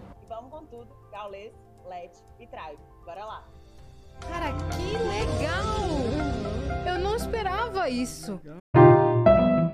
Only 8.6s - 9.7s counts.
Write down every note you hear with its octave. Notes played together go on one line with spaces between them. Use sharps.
B2 D3 D#4 F4 G4
A#2
B1 G3 A#3 E5
F3 G3 B3
E3